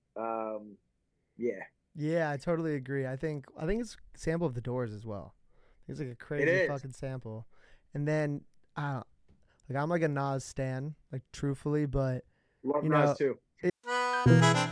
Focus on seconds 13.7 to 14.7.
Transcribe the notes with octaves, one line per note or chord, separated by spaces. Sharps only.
B3 B4
G6
B2 E3 A#3
E4 G#4 B4
C4 D4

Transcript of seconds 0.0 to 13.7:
Um, yeah. Yeah, I totally agree. I think I think it's sample of the Doors as well. It's like a crazy fucking sample. And then uh, like I'm like a Nas stan, like truthfully, but Love you know, Nas too.